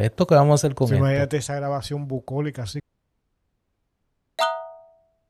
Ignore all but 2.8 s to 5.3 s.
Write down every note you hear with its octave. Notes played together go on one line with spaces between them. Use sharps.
E5 F#5 A#5 D#6 F#6 G7